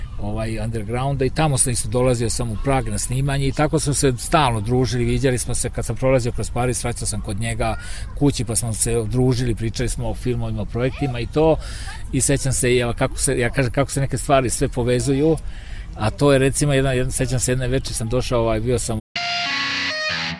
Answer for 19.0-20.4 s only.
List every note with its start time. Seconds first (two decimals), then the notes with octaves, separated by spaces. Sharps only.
19.16 C2 F5
19.46 B3 C#4
19.90 D#5
20.09 E2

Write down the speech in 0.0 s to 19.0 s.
ovaj undergrounda i tamo sam isto dolazio sam u Prag na snimanje i tako smo se stalno družili, viđali smo se kad sam prolazio kroz Paris, vraćao sam kod njega kući pa smo se družili, pričali smo o filmovima, o projektima i to. I sećam se ja, kako se, ja kažem kako se neke stvari sve povezuju a to je recimo jedan, jedan sećam se jedne večeri sam došao, ovaj, bio sam